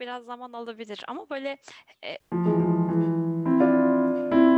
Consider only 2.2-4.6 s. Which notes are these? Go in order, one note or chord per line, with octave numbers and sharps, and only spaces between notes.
F3
E3 G#3
F3
E3
C4 E4
D4 F4
C4 E4